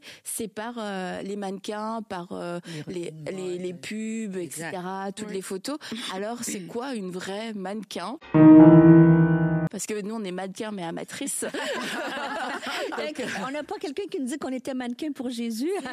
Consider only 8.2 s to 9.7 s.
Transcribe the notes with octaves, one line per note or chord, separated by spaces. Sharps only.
D#3
E3